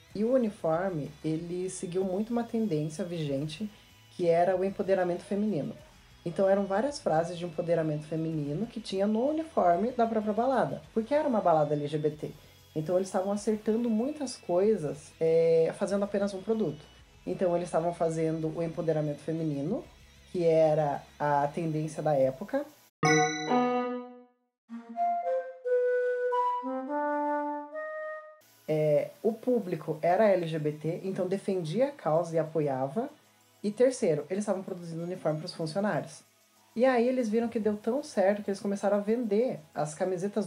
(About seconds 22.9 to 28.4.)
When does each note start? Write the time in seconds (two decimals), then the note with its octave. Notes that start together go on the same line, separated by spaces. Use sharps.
23.03 D#3 F#5 B6
23.48 B3
24.70 A#3
24.96 F5
25.25 C5
25.65 B4
26.32 B5
26.62 C4
26.86 D4
27.72 D#5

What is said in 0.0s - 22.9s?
E o uniforme, ele seguiu muito uma tendência vigente que era o empoderamento feminino. Então eram várias frases de empoderamento feminino que tinha no uniforme da própria balada, porque era uma balada LGBT. Então eles estavam acertando muitas coisas é, fazendo apenas um produto. Então eles estavam fazendo o empoderamento feminino, que era a tendência da época.